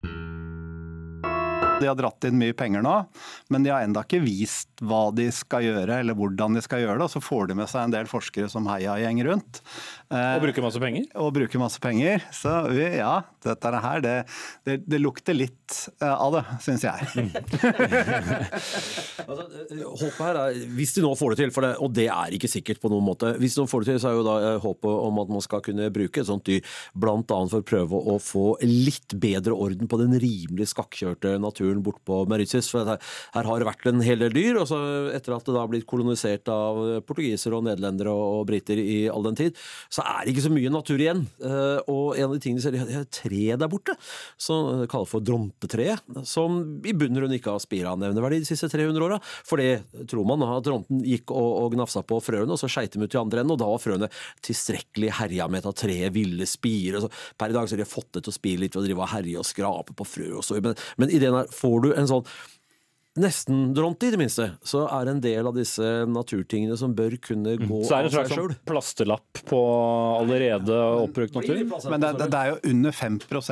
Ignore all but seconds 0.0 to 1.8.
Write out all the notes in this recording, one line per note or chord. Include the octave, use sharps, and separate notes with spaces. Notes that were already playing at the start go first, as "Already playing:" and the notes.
E2
E4 F4 E5 C#6
E6